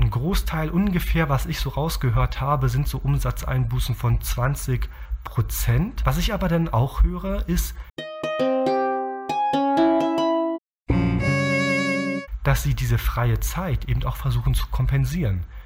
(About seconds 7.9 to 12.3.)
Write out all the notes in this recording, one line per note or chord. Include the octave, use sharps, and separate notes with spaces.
D#5
D#5
C4
G4
G#5
C#4
E4
E5
B5
A#1 F#2 F3 C#4
C#3 F#3 G3 C#5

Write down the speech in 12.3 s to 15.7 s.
dass sie diese freie Zeit eben auch versuchen zu kompensieren.